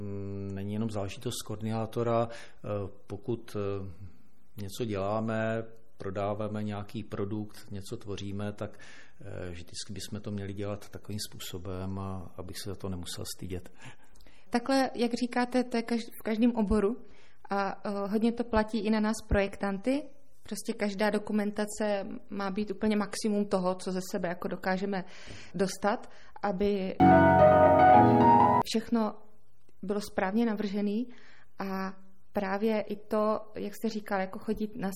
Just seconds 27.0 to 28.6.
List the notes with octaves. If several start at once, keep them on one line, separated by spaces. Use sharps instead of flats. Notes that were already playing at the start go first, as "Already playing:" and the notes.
Already playing: F#2 C#3 E3 F#5
E5
D#5
D#5
D#5
F#5
A#2 G#3 B3 E4 G#5
A#5
B5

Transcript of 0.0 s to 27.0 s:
mm, není jenom záležitost koordinátora. E, pokud e, něco děláme, prodáváme nějaký produkt, něco tvoříme, tak e, vždycky bychom to měli dělat takovým způsobem, abych se za to nemusel stydět. Takhle, jak říkáte, to je v každém oboru a hodně to platí i na nás projektanty, Prostě každá dokumentace má být úplně maximum toho, co ze sebe jako dokážeme dostat, aby